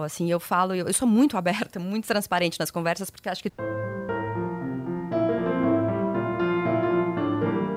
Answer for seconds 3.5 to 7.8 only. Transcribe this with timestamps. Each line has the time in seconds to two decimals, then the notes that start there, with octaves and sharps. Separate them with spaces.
3.59 A2 C5
3.83 G3
4.09 A2 A#4
4.35 F3
4.61 C3
4.86 F3
5.11 A#2 E4
5.29 A#3
5.38 F3
5.46 C4
5.63 A2 E4
5.88 G3
6.14 A#2 F4
6.39 F3 F4
6.65 A#2 E4
6.83 F4
6.90 F3
7.17 A2 D4
7.41 E3 G3 A#3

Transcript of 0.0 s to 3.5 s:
Assim, eu falo, eu, eu, sou muito aberta, muito transparente nas conversas, porque acho que